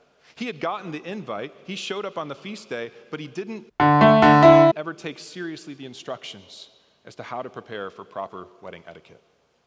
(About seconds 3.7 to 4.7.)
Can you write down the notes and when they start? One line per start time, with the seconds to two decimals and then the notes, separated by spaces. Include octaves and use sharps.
3.80 D3
4.01 A3
4.22 D3
4.43 E4